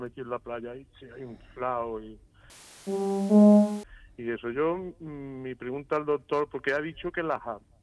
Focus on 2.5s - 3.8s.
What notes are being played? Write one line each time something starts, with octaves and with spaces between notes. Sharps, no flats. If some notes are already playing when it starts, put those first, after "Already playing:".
G3
G#3